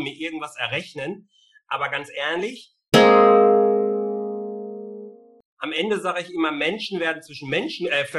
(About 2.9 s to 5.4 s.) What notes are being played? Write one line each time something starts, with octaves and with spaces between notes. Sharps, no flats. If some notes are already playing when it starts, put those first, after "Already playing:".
G#3 A#3 C4 G#4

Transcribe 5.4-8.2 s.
am Ende sage ich immer, Menschen werden zwischen Menschen, äh,